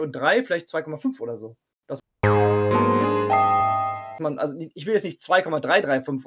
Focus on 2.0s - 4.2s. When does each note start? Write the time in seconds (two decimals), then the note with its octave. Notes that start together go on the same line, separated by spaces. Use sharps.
2.23 G#2 G#4 C5 A#5
2.71 F#3 A#3 B3 A5 C6
3.01 D4 G#4
3.30 D#5 E5 G5 A5 D#6 C7